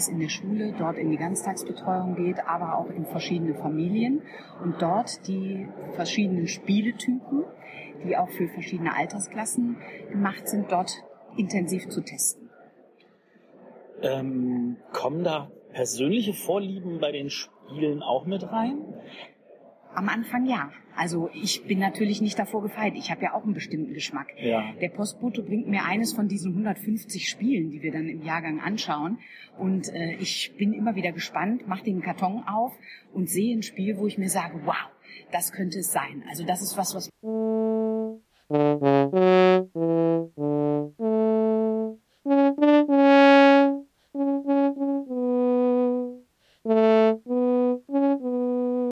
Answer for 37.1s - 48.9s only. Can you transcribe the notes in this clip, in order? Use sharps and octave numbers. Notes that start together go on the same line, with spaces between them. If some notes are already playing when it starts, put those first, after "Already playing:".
A3
D3
C#3
F#3
E3
D3
A3
C#4
D4
C#4
C#4
C#4
C#4
B3
A3
B3
C#4
B3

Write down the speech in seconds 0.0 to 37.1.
es in der Schule, dort in die Ganztagsbetreuung geht, aber auch in verschiedene Familien und dort die verschiedenen Spieletypen, die auch für verschiedene Altersklassen gemacht sind, dort intensiv zu testen. Ähm, kommen da persönliche Vorlieben bei den Spielen auch mit rein? Am Anfang ja. Also ich bin natürlich nicht davor gefeit. Ich habe ja auch einen bestimmten Geschmack. Ja. Der Postbote bringt mir eines von diesen 150 Spielen, die wir dann im Jahrgang anschauen. Und äh, ich bin immer wieder gespannt, mache den Karton auf und sehe ein Spiel, wo ich mir sage, wow, das könnte es sein. Also das ist was, was